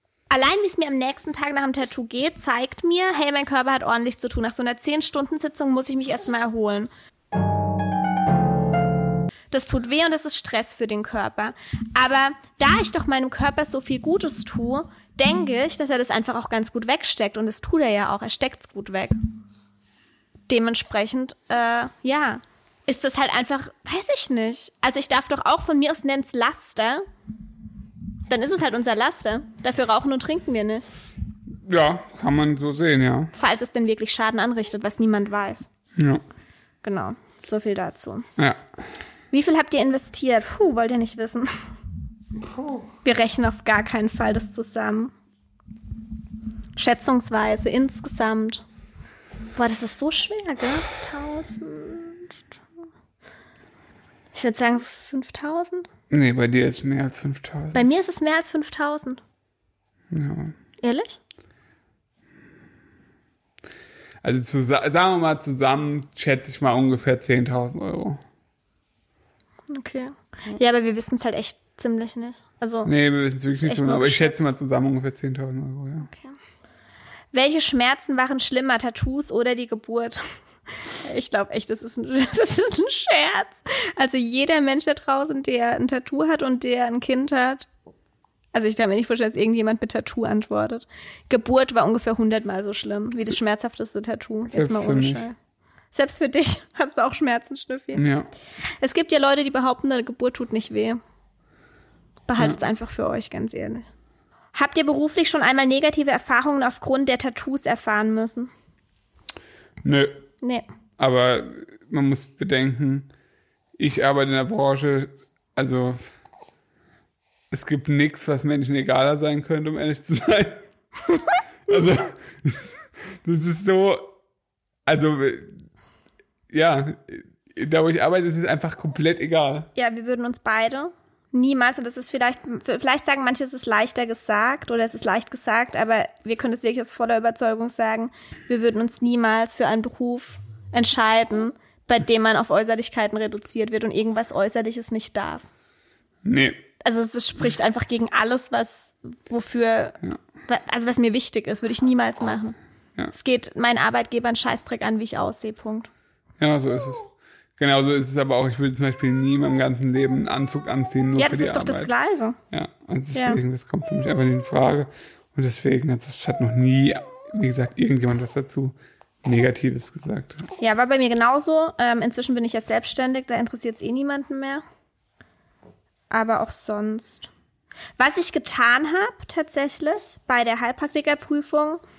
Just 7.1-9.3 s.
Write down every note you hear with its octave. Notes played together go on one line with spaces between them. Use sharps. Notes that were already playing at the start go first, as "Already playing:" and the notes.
G2 D#3 F#3 A3 G#5
G#5
G5
F#5
G5
D2 C#3 F3 A3
F5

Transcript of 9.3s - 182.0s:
Das tut weh und das ist Stress für den Körper. Aber da ich doch meinem Körper so viel Gutes tue, denke ich, dass er das einfach auch ganz gut wegsteckt. Und das tut er ja auch. Er steckt's gut weg. Dementsprechend, äh, ja, ist das halt einfach, weiß ich nicht. Also ich darf doch auch von mir aus nenn's Laster. Dann ist es halt unser Laster. Dafür rauchen und trinken wir nicht. Ja, kann man so sehen, ja. falls es denn wirklich Schaden anrichtet, was niemand weiß. Ja. Genau, so viel dazu. Ja. Wie viel habt ihr investiert? Puh, wollt ihr nicht wissen. Wir rechnen auf gar keinen Fall das zusammen. Schätzungsweise insgesamt. Boah, das ist so schwer, gell? 1000. Ich würde sagen so 5000. Nee, bei dir ist mehr als 5000. Bei mir ist es mehr als 5000. Ja. Ehrlich? Also zu, sagen wir mal zusammen, schätze ich mal ungefähr 10.000 Euro. Okay. Ja, aber wir wissen es halt echt ziemlich nicht. Also, Nee, wir wissen es wirklich nicht so genau, aber ich schätze mal zusammen ungefähr 10.000 Euro, ja. okay. Welche Schmerzen waren schlimmer, Tattoos oder die Geburt? Ich glaube echt, das ist, ein, das ist ein Scherz. Also jeder Mensch da draußen, der ein Tattoo hat und der ein Kind hat, also ich kann mir nicht vorstellen, dass irgendjemand mit Tattoo antwortet. Geburt war ungefähr hundertmal so schlimm wie das schmerzhafteste Tattoo. Jetzt Selbst mal für ohne. Scheiß. Selbst für dich hast du auch Schmerzen, Schnüffi. Ja. Es gibt ja Leute, die behaupten, eine Geburt tut nicht weh. Behaltet es einfach für euch, ganz ehrlich. Habt ihr beruflich schon einmal negative Erfahrungen aufgrund der Tattoos erfahren müssen? Nö. Nee. Aber man muss bedenken, ich arbeite in der Branche, also es gibt nichts, was Menschen egaler sein könnte, um ehrlich zu sein. also, das ist so, also, ja, da wo ich arbeite, ist es einfach komplett egal. Ja, wir würden uns beide niemals, und das ist vielleicht, vielleicht sagen manche, es ist leichter gesagt oder es ist leicht gesagt, aber wir können es wirklich aus voller Überzeugung sagen, wir würden uns niemals für einen Beruf entscheiden, bei dem man auf Äußerlichkeiten reduziert wird und irgendwas Äußerliches nicht darf. Nee, Also es spricht einfach gegen alles, was wofür, also was mir wichtig ist, würde ich niemals machen. Ja. Es geht meinen Arbeitgeber einen Scheißdreck an, wie ich aussehe, Punkt. ja, so ist es. Genauso ist es aber auch, ich würde zum Beispiel nie in meinem ganzen Leben einen Anzug anziehen, nur Ja, für das die ist doch das. Gleiche. Ja, und Ja. deswegen, das kommt für mich einfach nicht in Frage. Und deswegen, es hat noch nie, wie gesagt, irgendjemand was dazu Negatives gesagt. Ja, war bei mir genauso. Ähm, inzwischen bin ich ja selbstständig, da interessiert es eh niemanden mehr. Aber auch sonst. Was ich getan habe, tatsächlich, bei der Heilpraktikerprüfung,